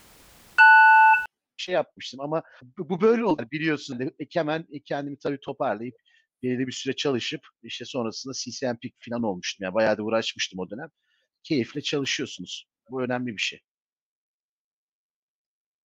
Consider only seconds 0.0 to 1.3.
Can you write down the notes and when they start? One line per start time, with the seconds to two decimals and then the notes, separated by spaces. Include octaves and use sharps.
0.58 A5 F#6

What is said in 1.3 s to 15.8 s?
şey yapmıştım ama bu böyle olur biliyorsun. De. Hemen kendimi tabii toparlayıp belirli bir süre çalışıp işte sonrasında CCNP falan olmuştum. Yani bayağı da uğraşmıştım o dönem. Keyifle çalışıyorsunuz. Bu önemli bir şey.